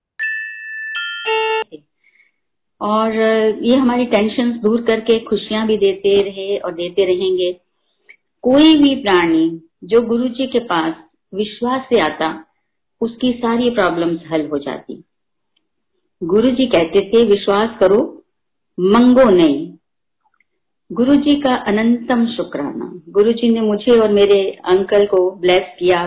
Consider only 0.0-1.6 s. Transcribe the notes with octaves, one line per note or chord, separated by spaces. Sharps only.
A6 A#6 E7
F6 E7 G7
A4 A#6 E7 F7